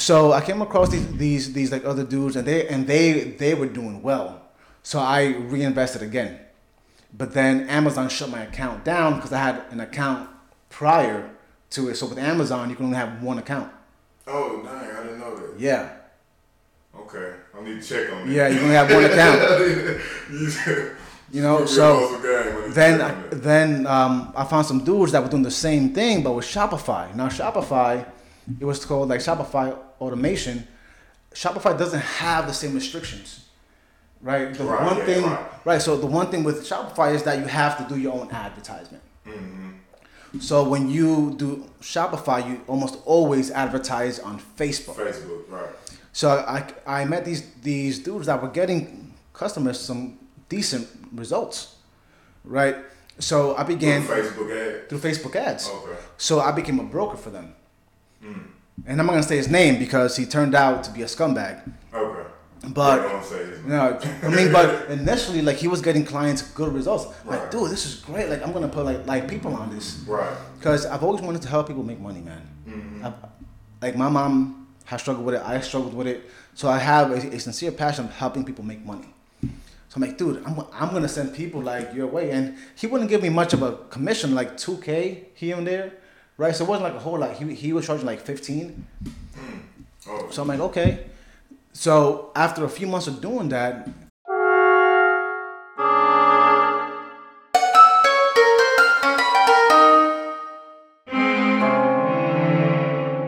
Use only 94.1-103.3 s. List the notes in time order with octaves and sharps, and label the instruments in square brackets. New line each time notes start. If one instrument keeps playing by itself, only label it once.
[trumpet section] F#4 G#4 F5
[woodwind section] C#3 A#3 D4 G#4
[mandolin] F#5
E6
C#5
A#4
C5
F6
C#4
B5
G5
A#4
D#4
[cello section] G#3 B3 C4
[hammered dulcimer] C3 C#4
[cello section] D3 E3